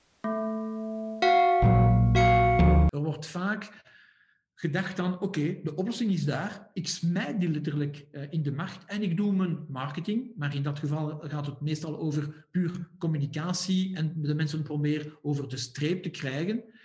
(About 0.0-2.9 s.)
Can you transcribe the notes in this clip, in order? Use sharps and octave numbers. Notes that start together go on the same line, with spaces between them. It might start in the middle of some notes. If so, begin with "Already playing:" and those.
A3
F#4 F5 F#5
A#1 A#2 F#3
F#4 F5 C#7
D2 F3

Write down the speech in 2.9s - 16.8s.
Er wordt vaak gedacht aan, oké, de oplossing is daar, ik smijt die letterlijk uh, in de markt en ik doe mijn marketing, maar in dat geval gaat het meestal over puur communicatie en de mensen proberen over de streep te krijgen.